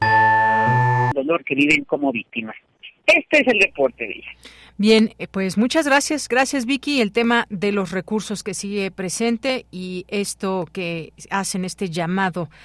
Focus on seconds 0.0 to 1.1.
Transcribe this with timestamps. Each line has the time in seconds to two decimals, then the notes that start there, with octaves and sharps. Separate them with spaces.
0.01 A2 A5 A6
0.66 B2